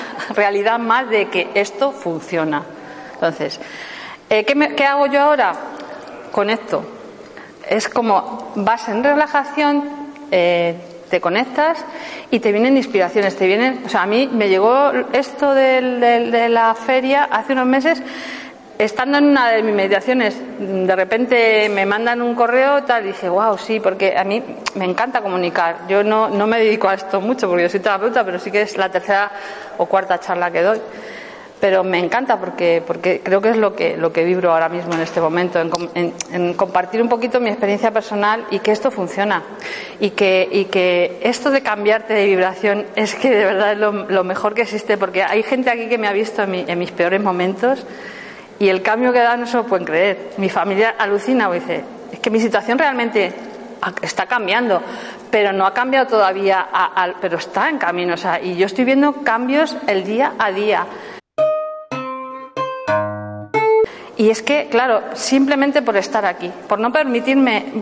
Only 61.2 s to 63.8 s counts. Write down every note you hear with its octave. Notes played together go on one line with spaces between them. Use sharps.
D#5
C4
C5
G#2
A4